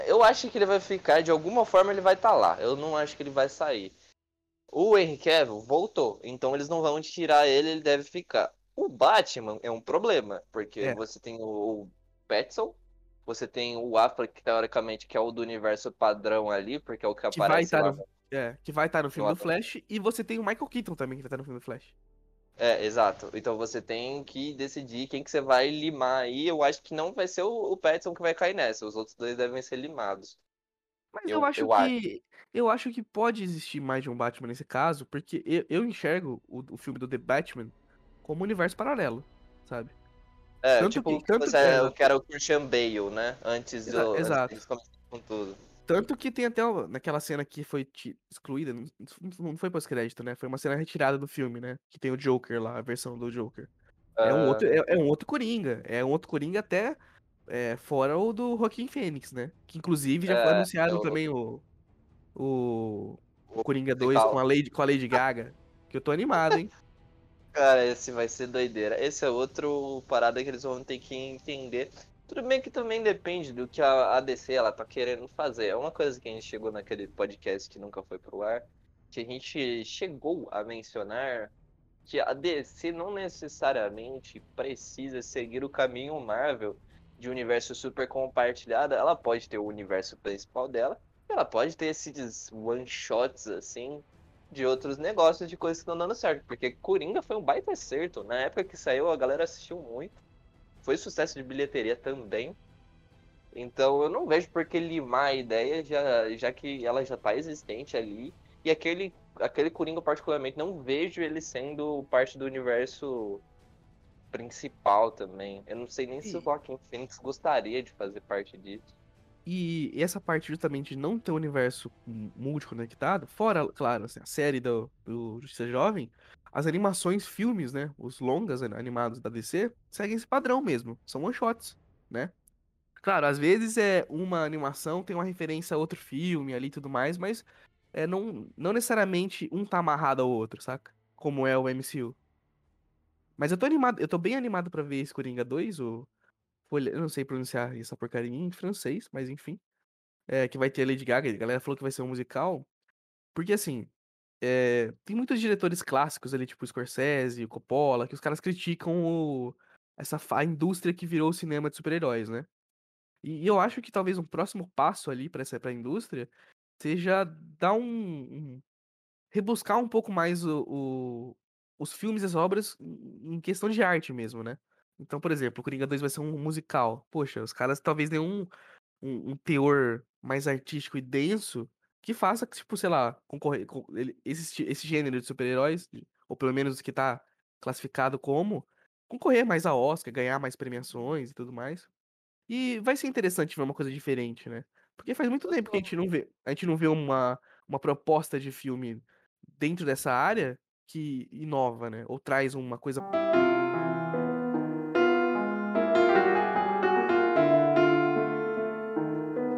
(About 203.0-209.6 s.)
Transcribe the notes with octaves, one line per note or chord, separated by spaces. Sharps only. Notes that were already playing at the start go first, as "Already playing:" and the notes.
Already playing: G3
E4
C3 F4
E3
B3
D#3
B3 F4
G#3
A#3 E4
F4
G4
G3 F#4
G#4
G3 G#4
F#4
A#3
F4
D3 E4
D3 F4
A3
A3
D#3
B3